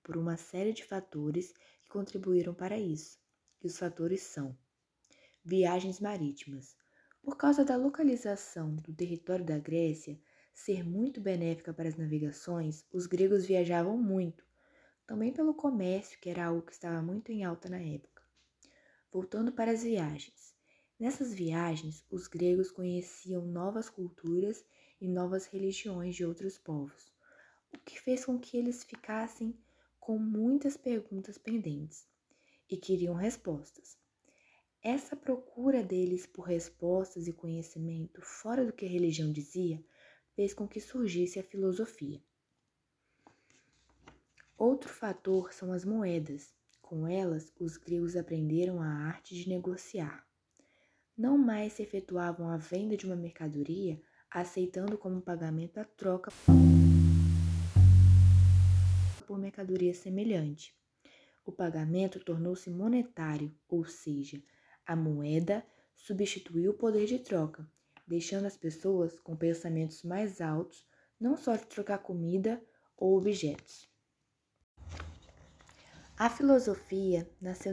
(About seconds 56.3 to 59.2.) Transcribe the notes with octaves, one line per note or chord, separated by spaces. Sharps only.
F2 E3 C4
F#1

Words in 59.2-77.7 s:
por mercadoria semelhante. O pagamento tornou-se monetário, ou seja, a moeda substituiu o poder de troca, deixando as pessoas com pensamentos mais altos, não só de trocar comida ou objetos. A filosofia nasceu